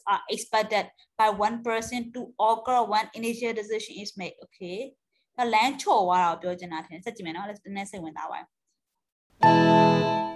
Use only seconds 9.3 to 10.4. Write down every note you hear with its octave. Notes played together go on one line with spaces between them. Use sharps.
B2 E3 G#3 E4 A5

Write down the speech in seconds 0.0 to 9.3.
are expected by one person to occur when initial decision is made. Okay. ဒါလမ်းချော်သွားတာကိုပြောချင်တာထင်ဆက်ကြည့်မယ်နော်လက်နဲ့စိတ်ဝင်သားပါ